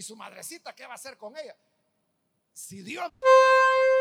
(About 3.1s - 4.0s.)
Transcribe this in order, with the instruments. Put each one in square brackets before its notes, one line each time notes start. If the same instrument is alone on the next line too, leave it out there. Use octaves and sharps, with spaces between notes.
[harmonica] C5